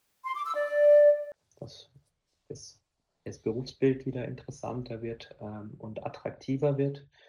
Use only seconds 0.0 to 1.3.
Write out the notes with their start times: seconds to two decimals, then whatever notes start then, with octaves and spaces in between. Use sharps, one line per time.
0.24 C6
0.35 D6
0.45 E6
0.55 D5